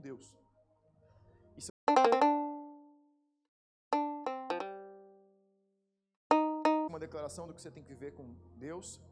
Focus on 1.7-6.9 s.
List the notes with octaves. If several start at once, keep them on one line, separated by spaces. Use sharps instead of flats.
D4
C4
A#3
C4
D4
D4
C4
F3
G3
D#4
D#4